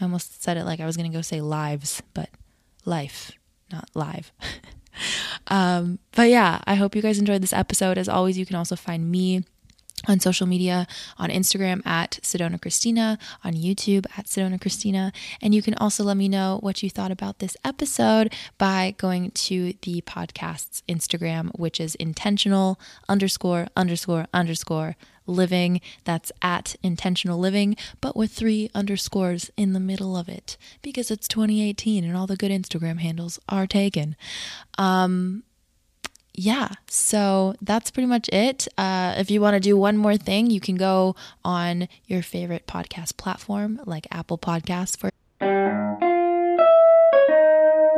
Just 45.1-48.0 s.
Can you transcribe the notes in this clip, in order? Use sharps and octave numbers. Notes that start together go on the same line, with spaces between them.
G3
G#2
F4
E5
C#5
D#4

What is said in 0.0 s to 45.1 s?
almost said it like I was going to go say lives, but life, not live. um, but yeah, I hope you guys enjoyed this episode. As always, you can also find me on social media on Instagram at Sedona Christina, on YouTube at Sedona Christina. And you can also let me know what you thought about this episode by going to the podcast's Instagram, which is intentional underscore underscore underscore living. That's at intentional living, but with three underscores in the middle of it because it's 2018 and all the good Instagram handles are taken. Um, yeah, so that's pretty much it. Uh, if you want to do one more thing, you can go on your favorite podcast platform, like Apple Podcasts, for